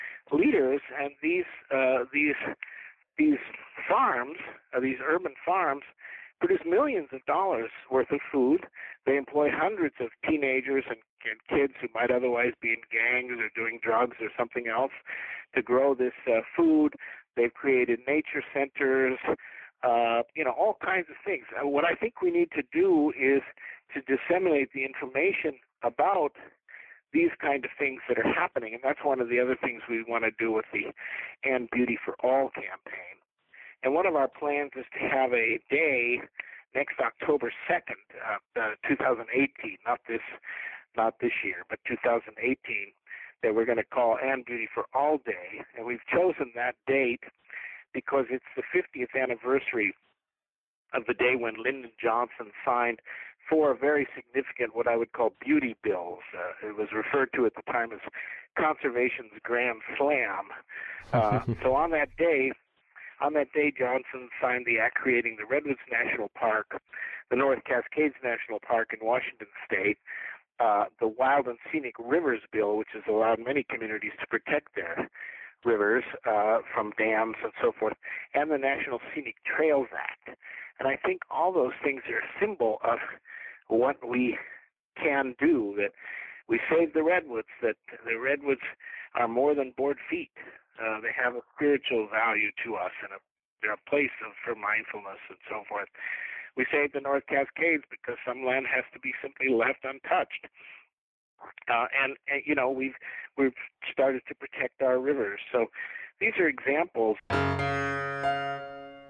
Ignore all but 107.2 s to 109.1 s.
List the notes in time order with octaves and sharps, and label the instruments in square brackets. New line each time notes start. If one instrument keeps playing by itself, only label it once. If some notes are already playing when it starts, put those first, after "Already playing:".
[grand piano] F#2 C#3
[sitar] C#3 [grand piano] C7
[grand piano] F5